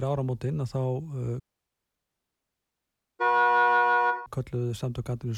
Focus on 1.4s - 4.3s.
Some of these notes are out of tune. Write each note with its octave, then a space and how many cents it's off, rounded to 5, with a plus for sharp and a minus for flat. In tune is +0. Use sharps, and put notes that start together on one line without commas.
F#4 -30 B4 -40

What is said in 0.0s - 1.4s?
fyrir áramótin að þá uh,